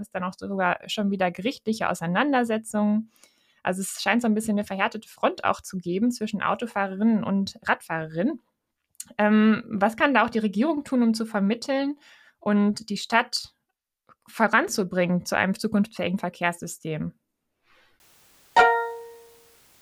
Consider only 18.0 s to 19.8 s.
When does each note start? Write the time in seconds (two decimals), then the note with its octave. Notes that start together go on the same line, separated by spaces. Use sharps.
18.56 A#4 F5 F#5 A#5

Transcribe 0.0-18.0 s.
es dann auch sogar schon wieder gerichtliche Auseinandersetzungen. Also es scheint so ein bisschen eine verhärtete Front auch zu geben zwischen Autofahrerinnen und Radfahrerinnen. Ähm, was kann da auch die Regierung tun, um zu vermitteln und die Stadt voranzubringen zu einem zukunftsfähigen Verkehrssystem?